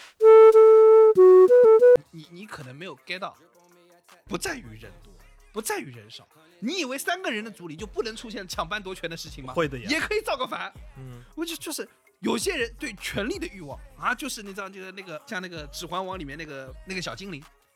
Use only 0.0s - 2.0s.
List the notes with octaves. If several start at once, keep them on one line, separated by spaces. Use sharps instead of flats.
A4
A4
F#4
B4
A4
B4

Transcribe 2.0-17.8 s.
你你可能没有 get 到，不在于人多，不在于人少。你以为三个人的组里就不能出现抢班夺权的事情吗？会的呀也可以造个反。嗯，我就就是有些人对权力的欲望啊，就是你知道，就是那个像那个《指环王》里面那个那个小精灵，